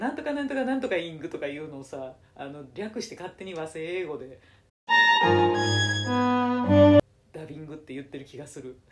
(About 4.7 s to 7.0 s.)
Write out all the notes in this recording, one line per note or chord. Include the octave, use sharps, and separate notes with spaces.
A5 A#5 A#6
G2 D#3 F3 G#5
G#2 G#6
B3
G2 D4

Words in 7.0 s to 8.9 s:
ダビングって言ってる気がする。